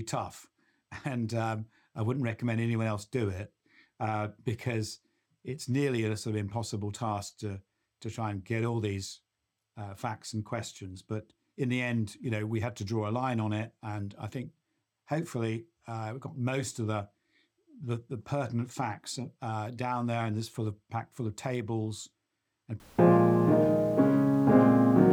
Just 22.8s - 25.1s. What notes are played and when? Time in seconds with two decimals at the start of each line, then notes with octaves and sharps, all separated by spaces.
22.98 A#2 F3 G#3
23.47 D#3 G#3 D#4
23.97 C#3 G#3 C#4
24.47 A#2 G#3 C4
24.96 D#3 F#3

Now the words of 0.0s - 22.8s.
tough, and um, I wouldn't recommend anyone else do it uh, because it's nearly a sort of impossible task to to try and get all these uh, facts and questions. But in the end, you know, we had to draw a line on it, and I think hopefully uh, we've got most of the the, the pertinent facts uh, down there, and this full of packed full of tables, and